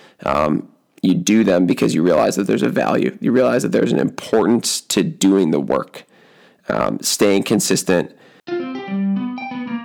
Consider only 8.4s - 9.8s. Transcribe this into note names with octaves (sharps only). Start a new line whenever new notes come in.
F4
C4
G4
G3
B3
G5
B3
A#3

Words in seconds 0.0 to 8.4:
um, you do them because you realize that there's a value. You realize that there's an importance to doing the work, um, staying consistent,